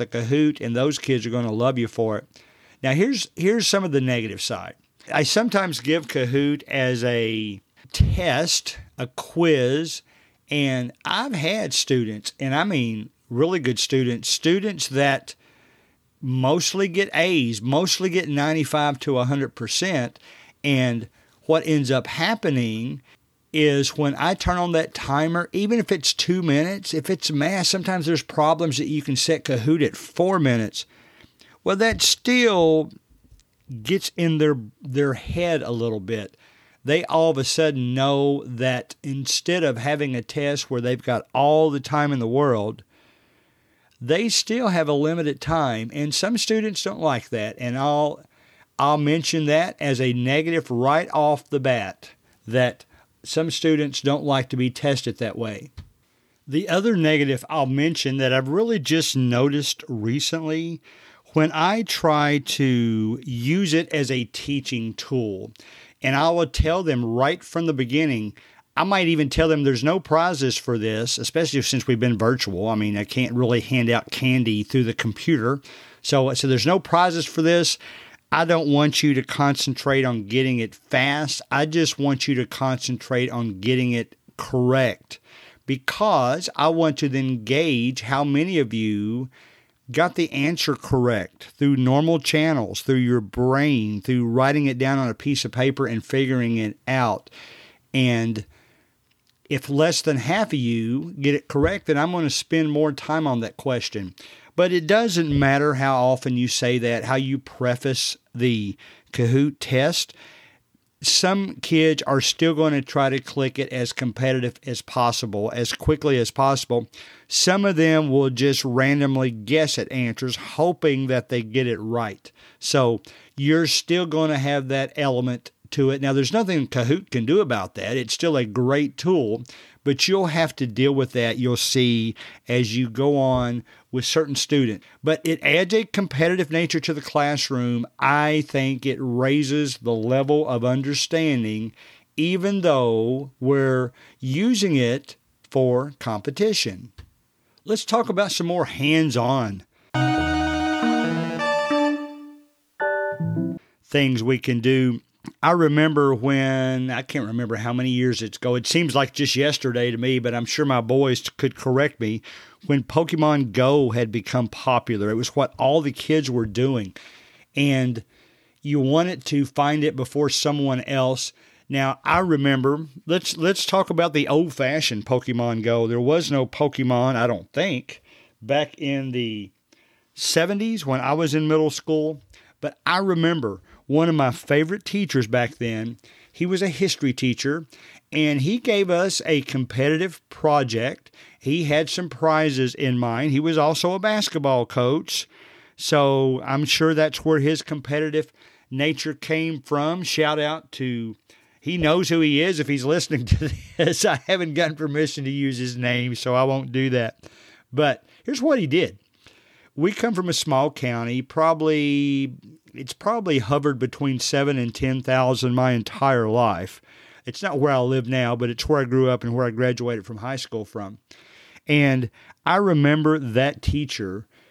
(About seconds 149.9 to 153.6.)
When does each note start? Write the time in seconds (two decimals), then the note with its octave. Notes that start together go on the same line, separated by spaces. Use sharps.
149.94 C3 D#4 F#5
150.18 D#2
150.83 A#3
151.04 E3
151.39 D5 A5
151.70 D4
152.80 G4 D5 A5 F#6 A6
153.20 A2 E3
153.36 F3 C4 E4